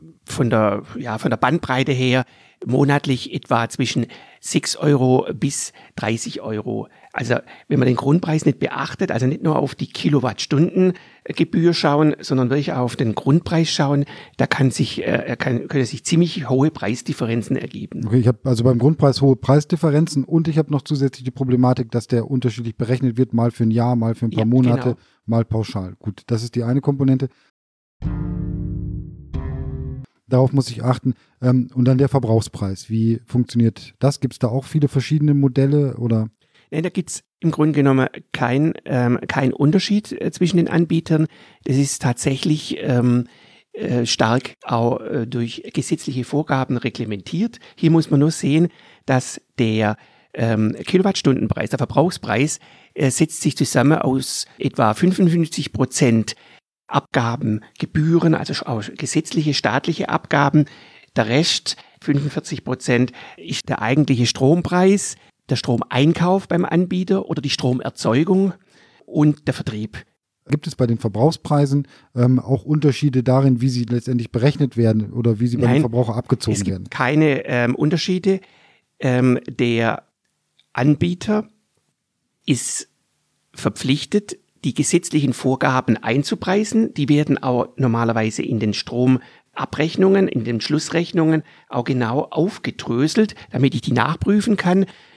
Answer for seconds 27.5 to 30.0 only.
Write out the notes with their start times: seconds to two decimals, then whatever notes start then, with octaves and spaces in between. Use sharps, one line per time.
28.02 G#1 C#2 D3 F3
29.33 F1 D2 C3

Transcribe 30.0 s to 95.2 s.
Darauf muss ich achten. Ähm, und dann der Verbrauchspreis. Wie funktioniert das? Gibt es da auch viele verschiedene Modelle oder? Nein, da gibt's im Grunde genommen kein, ähm, kein Unterschied äh, zwischen den Anbietern. Das ist tatsächlich ähm, äh, stark auch äh, durch gesetzliche Vorgaben reglementiert. Hier muss man nur sehen, dass der ähm, Kilowattstundenpreis, der Verbrauchspreis, äh, setzt sich zusammen aus etwa 55 Prozent Abgaben, Gebühren, also auch gesetzliche staatliche Abgaben. Der Rest, 45 Prozent, ist der eigentliche Strompreis, der Stromeinkauf beim Anbieter oder die Stromerzeugung und der Vertrieb. Gibt es bei den Verbrauchspreisen ähm, auch Unterschiede darin, wie sie letztendlich berechnet werden oder wie sie Nein, den Verbraucher abgezogen es gibt werden? Keine ähm, Unterschiede. Ähm, der Anbieter ist verpflichtet, die gesetzlichen Vorgaben einzupreisen. Die werden auch normalerweise in den Stromabrechnungen, in den Schlussrechnungen auch genau aufgedröselt, damit ich die nachprüfen kann.